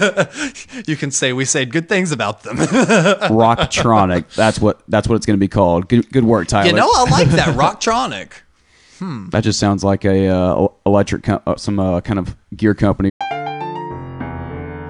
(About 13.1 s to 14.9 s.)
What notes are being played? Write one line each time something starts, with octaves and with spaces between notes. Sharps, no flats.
G5
D3 F5
G5
F3 A5
A#5
F1
E2
D3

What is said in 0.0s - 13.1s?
you can say we said good things about them. Rocktronic. That's what that's what it's going to be called. Good, good work, Tyler. you know, I like that Rocktronic. that just sounds like a uh, electric, co- uh, some uh, kind of gear company